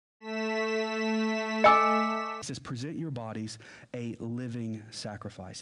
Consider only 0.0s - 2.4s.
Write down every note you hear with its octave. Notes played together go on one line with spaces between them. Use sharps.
A3 B6 E7
D#5 G#5 D6 E6 C#7